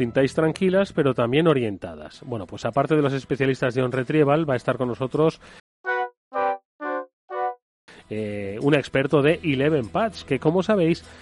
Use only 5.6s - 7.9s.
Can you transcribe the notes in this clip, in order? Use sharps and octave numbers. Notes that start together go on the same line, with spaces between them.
F#4 B4 F#5
C4 G4 B4 D5 G5
D4 F#4 C5
F#4 B4 D5 F#5